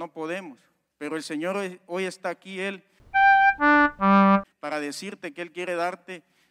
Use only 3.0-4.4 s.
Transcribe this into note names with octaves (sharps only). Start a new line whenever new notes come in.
G5
D4
G3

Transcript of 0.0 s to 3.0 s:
no podemos. Pero el Señor hoy está aquí, Él